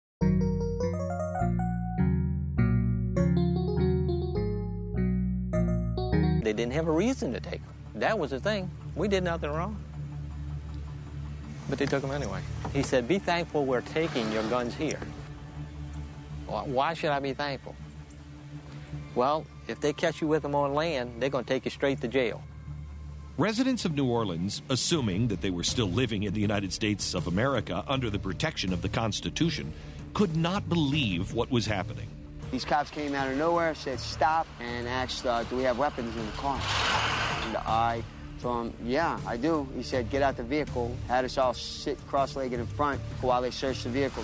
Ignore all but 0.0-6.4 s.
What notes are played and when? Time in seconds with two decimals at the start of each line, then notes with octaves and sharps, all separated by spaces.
0.21 G#1 F#2 D#3 F#3 A#4
0.41 A#4
0.60 A#4
0.80 F#2 F3 B4
0.93 D#5
0.99 C#5
1.10 F5
1.19 D#5
1.35 F#5
1.39 A#1 A#2 F3 F5
1.59 F#5
1.98 D#2 C#3 F#3
2.57 B1 A#2 F#3
3.16 D#2 C#3 F3 C#5
3.37 F4
3.56 F#4
3.68 G#4
3.76 D#2 C#3 F#3 F#4
4.09 F4
4.22 F#4
4.35 G#1 G#2 F3 G#4
4.94 B1 B2 F#3
5.53 B1 A#2 F3 D#5
5.68 D#5
5.97 F#4
6.12 D#2 D#3 F#3 G#4
6.23 F#4